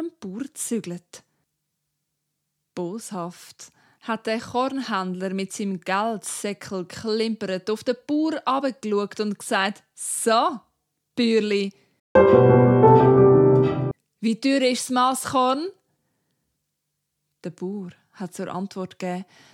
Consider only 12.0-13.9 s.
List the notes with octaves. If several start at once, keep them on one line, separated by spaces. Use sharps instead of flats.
G3 C5
B2
B2
G3
C3 A4
C3 G4
G3 G4
D#3
C3
C3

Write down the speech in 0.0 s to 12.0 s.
dem Bauer gezügelt. Boshaft hat der Kornhändler mit seinem Geldsäckel klimpert auf den Bauer abgeschaut und gesagt: So, Bürli,